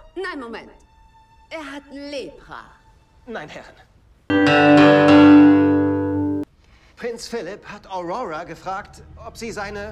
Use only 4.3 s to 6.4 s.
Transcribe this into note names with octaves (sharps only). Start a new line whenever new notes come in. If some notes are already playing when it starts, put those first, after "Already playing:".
Already playing: G2 G4
D3
G2
G2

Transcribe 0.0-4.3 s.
Nein, Moment. Er hat Lepra. nein, Herren.